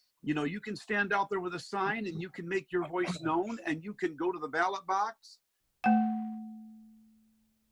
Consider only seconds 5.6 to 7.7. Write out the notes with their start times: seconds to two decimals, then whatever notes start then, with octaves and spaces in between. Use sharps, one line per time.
5.84 A3 F#5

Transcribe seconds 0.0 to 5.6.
you know you can stand out there with a sign and you can make your voice known and you can go to the ballot box